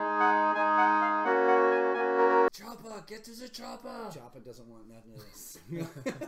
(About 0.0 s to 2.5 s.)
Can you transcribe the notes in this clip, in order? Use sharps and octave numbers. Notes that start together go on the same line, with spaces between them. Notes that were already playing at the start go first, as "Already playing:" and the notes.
Already playing: G#3 D#4 G#4
F#5
G#3 D#4 G#4 G#5
F#5
F5
A#3 C#4 F#4 F#5
F#5
G#5
A#3 C#4 F#4 G#5
A#4
A#4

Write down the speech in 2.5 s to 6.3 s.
chopper. Get to the chopper. Chopper doesn't want nothing of this.